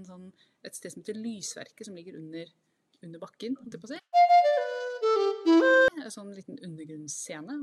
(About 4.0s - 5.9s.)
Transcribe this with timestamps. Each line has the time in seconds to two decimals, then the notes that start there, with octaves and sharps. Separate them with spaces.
4.14 F5
4.28 F5
4.43 D5
4.58 B4
5.01 A4
5.16 G4
5.45 E4
5.61 C5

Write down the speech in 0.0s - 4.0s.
sånn, et sted som heter Lysverket, som ligger under, under bakken. si.